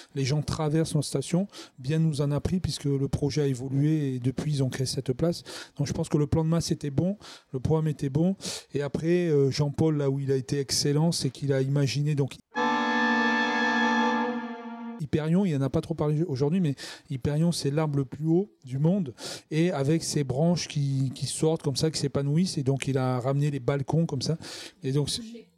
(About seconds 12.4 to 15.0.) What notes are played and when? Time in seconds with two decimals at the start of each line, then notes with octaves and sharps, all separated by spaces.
12.57 D3 A#3 B3 G#5 A5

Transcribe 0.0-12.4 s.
les gens traversent notre station. Bien nous en a pris, puisque le projet a évolué depuis ils ont créé cette place. Donc je pense que le plan de masse était bon, le programme était bon. Et après, euh, Jean-Paul, là où il a été excellent, c'est qu'il a imaginé donc